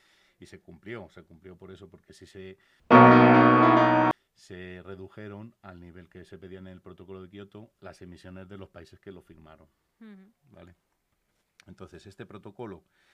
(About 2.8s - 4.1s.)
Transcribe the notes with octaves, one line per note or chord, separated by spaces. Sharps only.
B1 B2 A#3 B3
D#4
D#4
E4
D#4